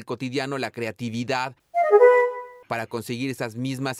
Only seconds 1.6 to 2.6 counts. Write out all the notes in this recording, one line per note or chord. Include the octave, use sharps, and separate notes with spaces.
F5
D#5
G#4
B4